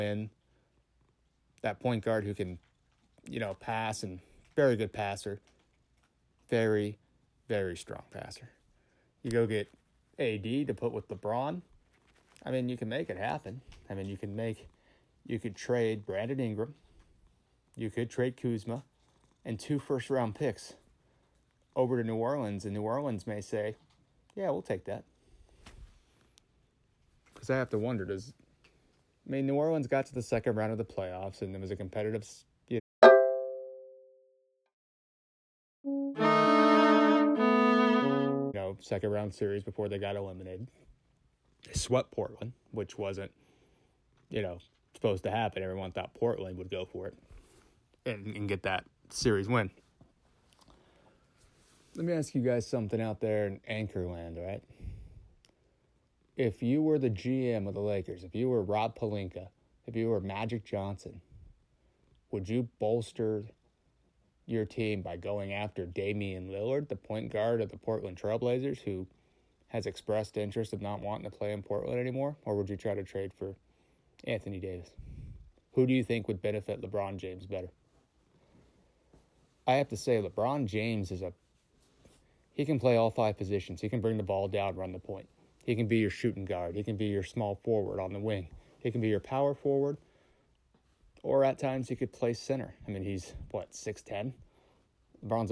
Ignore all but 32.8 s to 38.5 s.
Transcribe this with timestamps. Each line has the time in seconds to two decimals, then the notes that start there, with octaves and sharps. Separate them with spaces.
33.03 G4 C5 E5
35.85 C#4
36.17 D#3 A3 D#4
36.47 D4
37.37 A3 B3
38.01 C#3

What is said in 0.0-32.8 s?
in, that point guard who can, you know, pass and very good passer, very, very strong passer. You go get AD to put with LeBron. I mean, you can make it happen. I mean, you can make, you could trade Brandon Ingram, you could trade Kuzma, and two first round picks over to New Orleans, and New Orleans may say, "Yeah, we'll take that." Because I have to wonder, does I mean New Orleans got to the second round of the playoffs, and it was a competitive, you